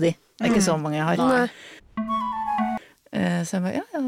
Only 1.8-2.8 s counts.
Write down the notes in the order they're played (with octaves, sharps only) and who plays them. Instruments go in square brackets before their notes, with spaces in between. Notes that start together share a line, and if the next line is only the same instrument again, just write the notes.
[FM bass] A3
[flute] C#6
B5
A5
G#5
[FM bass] A3 [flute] F#5